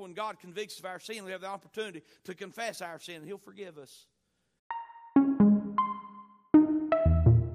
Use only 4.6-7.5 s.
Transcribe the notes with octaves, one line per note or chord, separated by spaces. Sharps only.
A#5
C#4
G#3
C6
D#4
E5
E2
A#2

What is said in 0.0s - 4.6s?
When God convicts of our sin, we have the opportunity to confess our sin, and He'll forgive us.